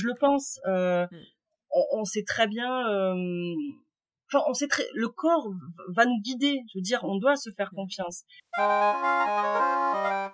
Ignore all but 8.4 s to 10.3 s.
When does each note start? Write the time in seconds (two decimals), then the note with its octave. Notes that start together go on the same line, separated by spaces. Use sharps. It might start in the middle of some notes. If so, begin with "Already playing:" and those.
8.53 F5
8.58 G#3 G5
8.69 G5
8.81 G#5
8.92 C#4 F4
9.03 F5
9.20 A#5
9.25 G#3 G#5
9.37 D#5
9.43 C#5
9.54 A#4
9.59 C#4 F4 C5
9.93 G3 D#5
10.04 F5
10.10 G5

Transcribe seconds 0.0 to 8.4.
je le pense. Euh, on, on, sait très bien enfin on sait très le corps va nous guider je veux dire on doit se faire confiance